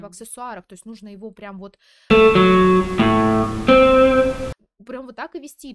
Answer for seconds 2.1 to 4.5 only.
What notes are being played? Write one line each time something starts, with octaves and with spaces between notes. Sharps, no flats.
A3
F#3
A2
C4